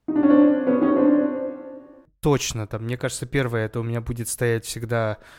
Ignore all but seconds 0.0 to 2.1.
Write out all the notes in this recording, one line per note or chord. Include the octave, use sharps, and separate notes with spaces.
D#4
D4
C#4
C4 D4
B3 C#4
C#4 D#4
C4 D4